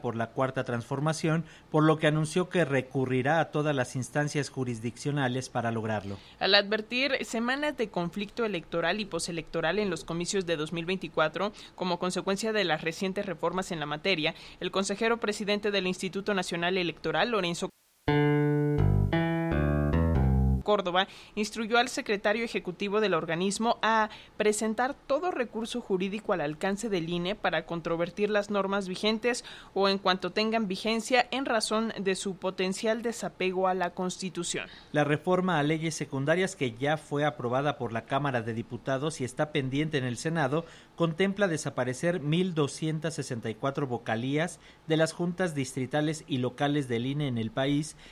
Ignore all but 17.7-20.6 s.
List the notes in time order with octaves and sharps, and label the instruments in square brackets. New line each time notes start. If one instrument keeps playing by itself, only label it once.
[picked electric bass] D3
G1
E3
D2
E2
C2